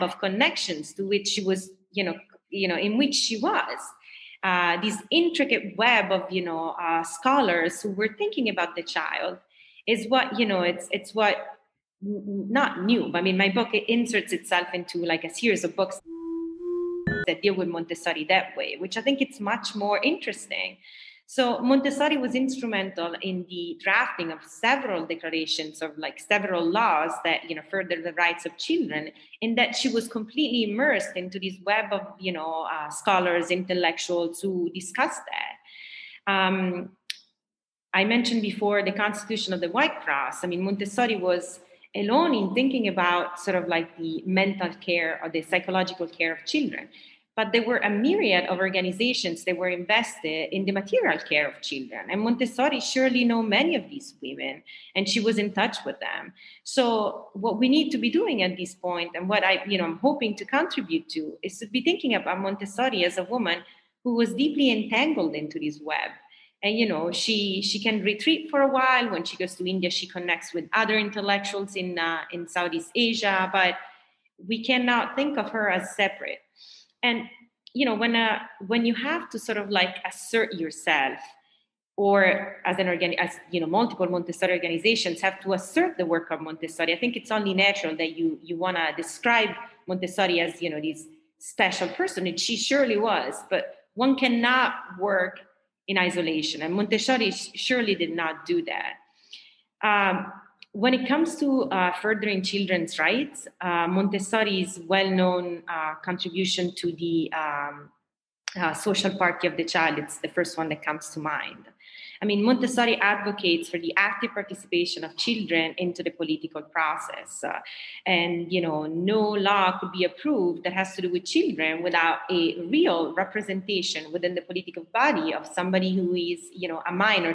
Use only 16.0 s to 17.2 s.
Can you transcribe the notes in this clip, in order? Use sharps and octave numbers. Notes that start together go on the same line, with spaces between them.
E4
F4
E3 G3 A#3 G#4 F#6 A6